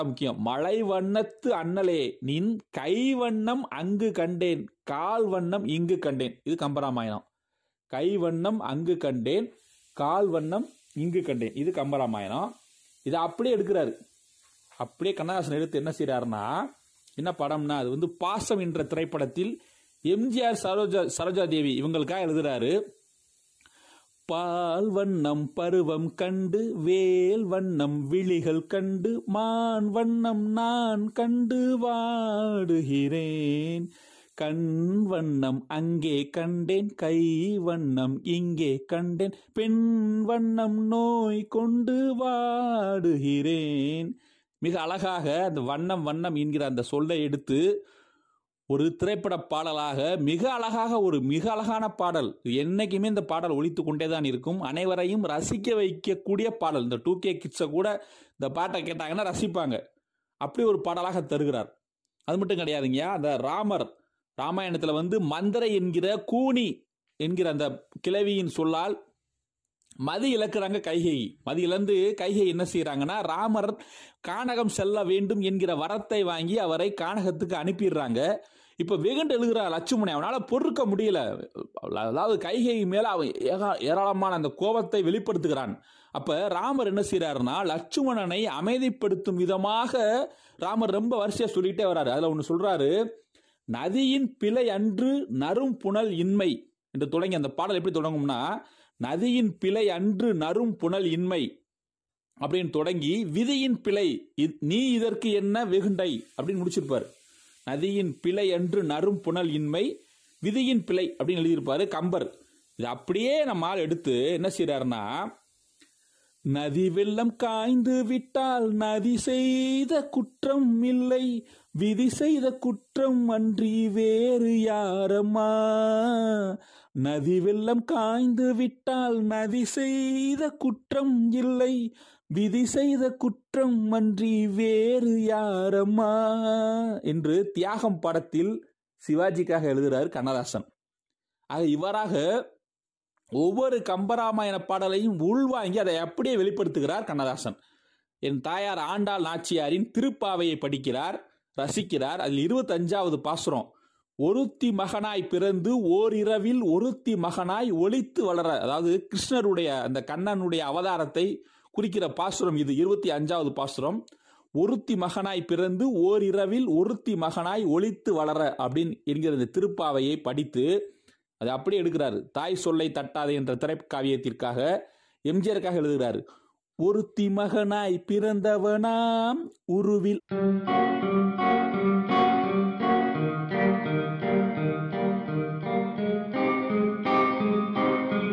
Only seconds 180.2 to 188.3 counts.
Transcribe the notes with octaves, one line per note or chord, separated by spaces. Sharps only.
G3
A#3 C#4 F#4
G3
A#3 C#4 F#4
G3
A#3 C#4 F#4
G3
A#3 C#4 F#4
D#3
G3 A#3
D#3
G3 A#3
D#3
G3 A#3
D#3
G3 A#3
G#3
C4 D#4 G4
G#3
C4 D#4 G4
G#3
C4 D#4 G4
G#3